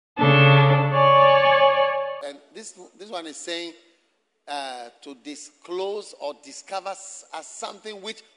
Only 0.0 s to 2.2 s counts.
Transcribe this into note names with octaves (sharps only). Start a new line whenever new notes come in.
C#3 D4 A4
C#5 D5 G#5 C#6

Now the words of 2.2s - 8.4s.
And this, this one is saying uh, to disclose or discover as something which